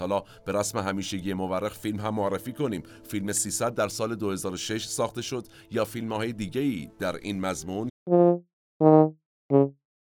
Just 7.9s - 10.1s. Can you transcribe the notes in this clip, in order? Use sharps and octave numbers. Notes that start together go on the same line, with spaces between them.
F3
D#3
C#3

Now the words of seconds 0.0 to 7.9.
حالا به رسم همیشگی مورخ فیلم هم معرفی کنیم. فیلم 300 در سال 2006 ساخته شد یا فیلم های دیگه ای در این مضمون